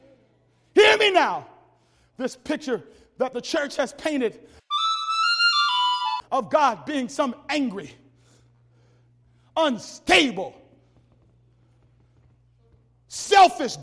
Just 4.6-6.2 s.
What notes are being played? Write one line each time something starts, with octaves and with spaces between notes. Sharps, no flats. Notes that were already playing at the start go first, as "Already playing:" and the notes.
D6
E6
E6
F6
F6
D6
B5
A5